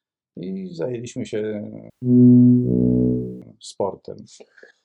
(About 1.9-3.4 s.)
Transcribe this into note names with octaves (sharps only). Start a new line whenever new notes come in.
B2
B1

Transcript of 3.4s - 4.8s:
sportem.